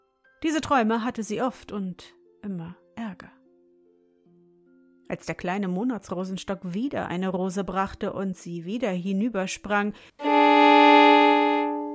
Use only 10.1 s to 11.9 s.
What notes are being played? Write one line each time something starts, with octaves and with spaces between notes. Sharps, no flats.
D4 G#4